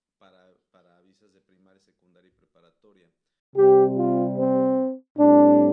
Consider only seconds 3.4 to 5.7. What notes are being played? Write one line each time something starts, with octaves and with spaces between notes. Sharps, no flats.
C3 G3 C4 G4
F4
C4
A2 G3 C4 D4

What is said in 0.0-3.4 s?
para, para visas de primaria, secundaria y preparatoria,